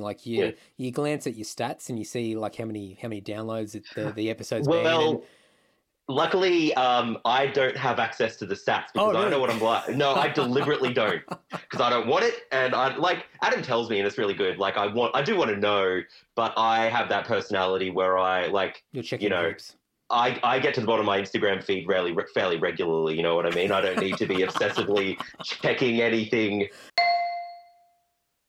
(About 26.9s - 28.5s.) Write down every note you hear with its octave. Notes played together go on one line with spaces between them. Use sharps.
F5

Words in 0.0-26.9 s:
Like you Yeah. you glance at your stats and you see like how many how many downloads the the episode's Well, been. and- luckily, um, I don't have access to the stats because Oh, I really? know what I'm like. No, I deliberately don't because I don't want it. And I like Adam tells me, and it's really good. Like I want, I do want to know, but I have that personality where I like. you're checking you know, groups. I, I get to the bottom of my Instagram feed fairly fairly regularly. You know what I mean? I don't need to be obsessively checking anything.